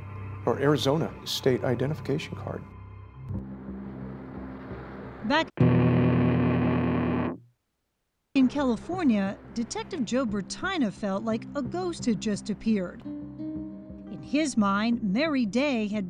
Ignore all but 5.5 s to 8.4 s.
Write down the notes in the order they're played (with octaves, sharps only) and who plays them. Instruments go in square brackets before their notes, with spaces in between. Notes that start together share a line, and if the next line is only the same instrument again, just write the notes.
[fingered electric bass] F2 B2 E3